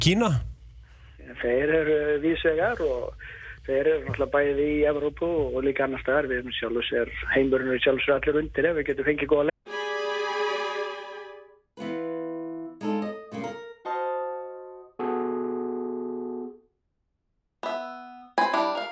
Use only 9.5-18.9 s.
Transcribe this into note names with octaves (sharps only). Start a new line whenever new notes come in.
G4 G#4 D5 G#5 B5
E3 B3 F4 B4
G#3 D4 D#4 F4 A4
D#5
A#2 C#3 G3 A#3
A#4
F#4 C5 D#5 A5 D#6 F6
B3 F#4 G#4 A4
B3 E5
C4 B4 G#5
G3 D4 E4
A#4 F5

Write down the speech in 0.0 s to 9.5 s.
Kína? Þeir eru vísvegar og þeir eru náttúrulega bæði í Evrópu og líka annar staðar. Við erum sjálfur sér, heimurinn er sjálfur sér allir undir ef við getum fengið góða